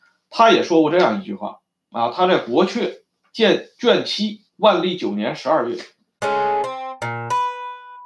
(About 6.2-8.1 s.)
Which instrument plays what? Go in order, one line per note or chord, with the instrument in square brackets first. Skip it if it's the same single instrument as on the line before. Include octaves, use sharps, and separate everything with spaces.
[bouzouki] G#3 A3 C#4
C4
A#2
B4